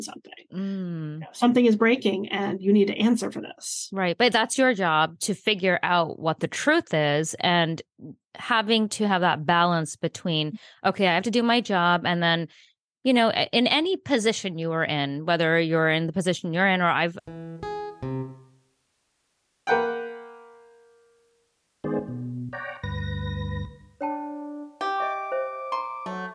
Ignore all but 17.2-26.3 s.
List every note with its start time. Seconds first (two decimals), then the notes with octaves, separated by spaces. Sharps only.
17.27 E3
17.63 G#4
18.03 C3
19.67 A#3 B4 F#5 G5
21.84 D#3 G#3 B3 G#4 C5 D5
22.08 B2
22.53 C#5 D5 F#5 G5 A#5
22.83 D2 G2 B4 A#6
24.01 D4 C#5 G5 A5
24.81 G4
24.98 D#5 E5 C#6 D6
25.32 C5 E5
25.72 A#5 C6
26.06 F#3 A3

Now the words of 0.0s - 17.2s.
something. Mm. You know, something is breaking, and you need to answer for this. Right, but that's your job to figure out what the truth is, and having to have that balance between okay, I have to do my job, and then you know in any position you are in whether you're in the position you're in or i've